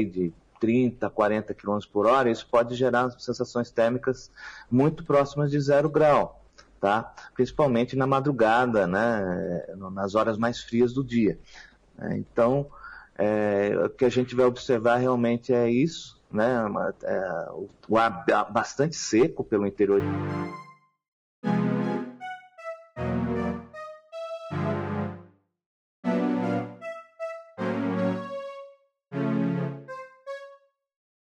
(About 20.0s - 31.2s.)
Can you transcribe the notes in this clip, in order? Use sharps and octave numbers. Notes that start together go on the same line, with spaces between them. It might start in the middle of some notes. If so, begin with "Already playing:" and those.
Already playing: G2 D3 F3
C6
C3 F3 G#3 B3 G#5
G#5
F#5
E5
E2 B2 F#3 A#3 D#5
D5
D#5
E5
G2 D3 F3 G#3
A#2 F#3 B3 D4 E5
F5
E5
E5
A2 F#3 A#3 C#4 C5
C#5
C#3 F3 A3 C#4
C5
C#5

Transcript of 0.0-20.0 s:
de 30, 40 km por hora, isso pode gerar sensações térmicas muito próximas de zero grau, tá? Principalmente na madrugada, né? Nas horas mais frias do dia. Então, é, o que a gente vai observar realmente é isso, né? É, o ar bastante seco pelo interior